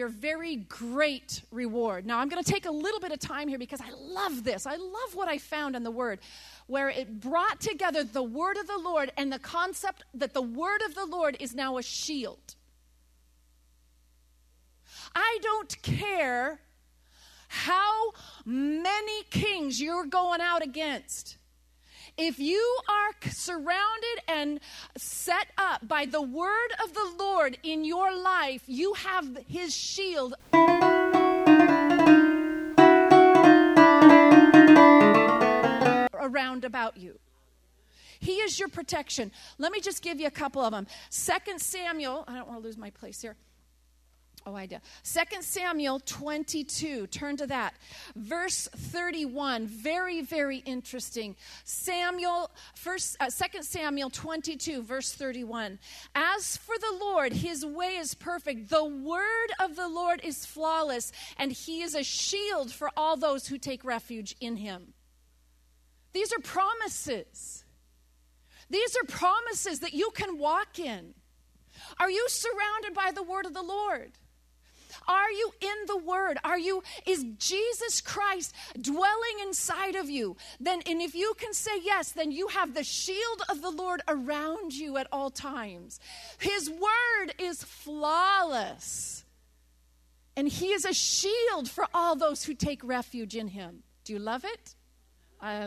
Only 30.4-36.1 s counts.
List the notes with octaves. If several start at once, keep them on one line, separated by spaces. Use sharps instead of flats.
E4
F4
E4 F#4
E4 F#4
D#4 F4
F4
D4 E4
F4
E4
D#4 F4
E4 F#4
E4 F#4
E4
D#4 F4
D4 E4
D#4
D4 E4
D#4 F4
D#4 F4
D#4
D4 E4
G#3
A3
A#3
A3 B3
A#3 C4
C4
B3 C#4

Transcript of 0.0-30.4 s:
your very great reward. Now, I'm going to take a little bit of time here because I love this. I love what I found in the Word, where it brought together the Word of the Lord and the concept that the Word of the Lord is now a shield. I don't care how many kings you're going out against. If you are surrounded and set up by the word of the Lord in your life, you have his shield